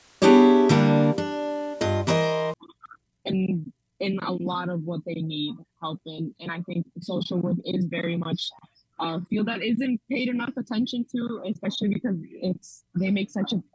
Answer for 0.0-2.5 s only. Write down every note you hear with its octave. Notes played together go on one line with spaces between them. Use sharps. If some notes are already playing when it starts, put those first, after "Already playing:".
B3 D4 E4 G4 G#4 C#5
D3 G3 A#3 D4
D4
G2 F4 D#5
E3 A#4 C5 C#5 D#5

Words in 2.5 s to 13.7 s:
in in a lot of what they need help in. And I think social work is very much a field that isn't paid enough attention to, especially because it's they make such a,